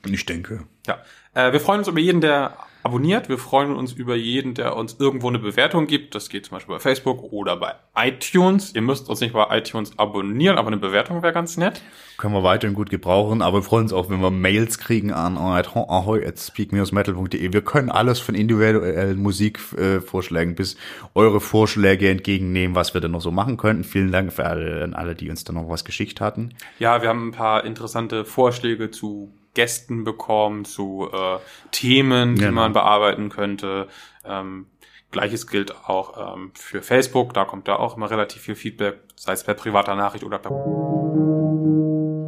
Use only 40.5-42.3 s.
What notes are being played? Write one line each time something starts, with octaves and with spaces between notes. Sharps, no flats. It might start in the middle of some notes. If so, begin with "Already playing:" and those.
Already playing: C#3
D#3
D#3
D#3
D#3
D#3